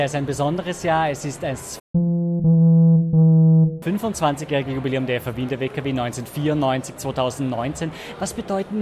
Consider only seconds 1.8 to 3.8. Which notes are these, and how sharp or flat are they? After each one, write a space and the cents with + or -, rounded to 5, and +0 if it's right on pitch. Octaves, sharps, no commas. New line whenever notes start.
F3 -35
E3 +0
E3 -40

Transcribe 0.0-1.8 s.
ist ein besonderes Jahr. Es ist das